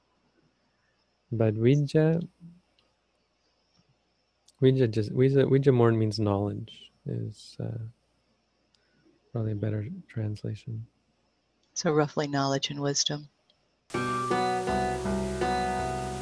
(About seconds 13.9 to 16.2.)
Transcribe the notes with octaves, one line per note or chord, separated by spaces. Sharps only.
B2 G3
F#3 B3
C2 B3
C2
F#3 B3
C2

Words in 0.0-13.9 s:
But Vijja, Vijja just Vijja more means knowledge is uh, probably a better translation. So roughly knowledge and wisdom.